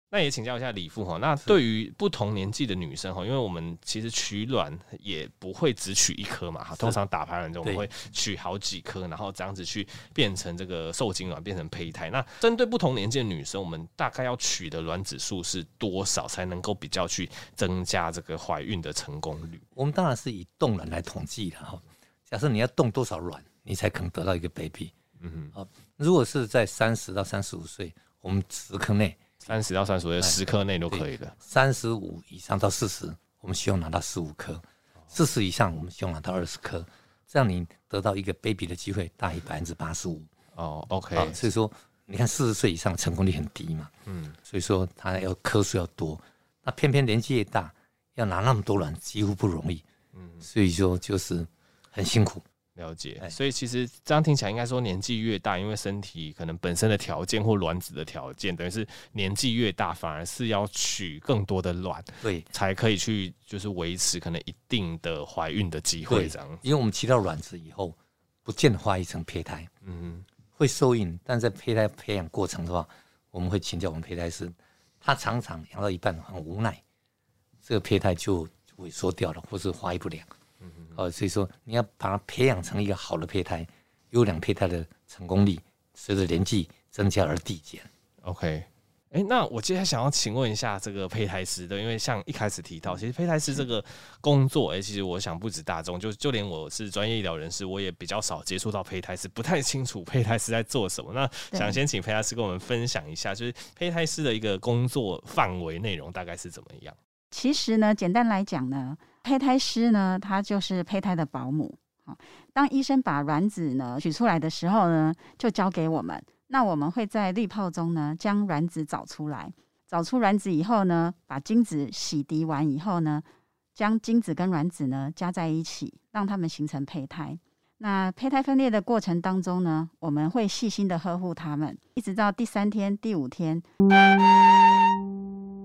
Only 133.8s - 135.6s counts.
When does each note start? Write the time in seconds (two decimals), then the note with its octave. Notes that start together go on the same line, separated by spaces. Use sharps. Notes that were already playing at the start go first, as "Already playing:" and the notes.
Already playing: G3
133.92 G5
134.20 A#5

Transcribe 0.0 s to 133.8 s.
那也请教一下李父哈。那对于不同年纪的女生哈，因为我们其实取卵也不会只取一颗嘛，哈，通常打排卵针我们会取好几颗，然后这样子去变成这个受精卵，变成胚胎。那针对不同年纪的女生，我们大概要取的卵子数是多少，才能够比较去增加这个怀孕的成功率？我们当然是以冻卵来统计的哈。假设你要冻多少卵，你才可能得到一个 baby？嗯哼，如果是在三十到三十五岁，我们十颗内。三十到三十五岁，十颗内都可以的。三十五以上到四十，我们希望拿到十五颗；四十以上，我们希望拿到二十颗。这样你得到一个 baby 的机会大于百分之八十五。哦，OK。所以说，你看四十岁以上成功率很低嘛。嗯。所以说，他要颗数要多，那偏偏年纪越大，要拿那么多卵几乎不容易。嗯。所以说，就是很辛苦。了解，所以其实这样听起来，应该说年纪越大，因为身体可能本身的条件或卵子的条件，等于是年纪越大，反而是要取更多的卵，对，才可以去就是维持可能一定的怀孕的机会这样。因为我们取到卵子以后，不见得化一层胚胎，嗯，会受孕，但在胚胎培养过程的话，我们会请教我们胚胎师，他常常养到一半很无奈，这个胚胎就萎缩掉了，或是发育不良。呃，所以说你要把它培养成一个好的胚胎，优良胚胎的成功率随着年纪增加而递减。OK，哎，那我接下来想要请问一下这个胚胎师的，因为像一开始提到，其实胚胎师这个工作，哎，其实我想不止大众，就就连我是专业医疗人士，我也比较少接触到胚胎师，不太清楚胚胎师在做什么。那想先请胚胎师跟我们分享一下，就是胚胎师的一个工作范围内容大概是怎么样？其实呢，简单来讲呢，胚胎师呢，他就是胚胎的保姆。好，当医生把卵子呢取出来的时候呢，就交给我们。那我们会在滤泡中呢，将卵子找出来。找出卵子以后呢，把精子洗涤完以后呢，将精子跟卵子呢加在一起，让它们形成胚胎。那胚胎分裂的过程当中呢，我们会细心的呵护它们，一直到第三天、第五天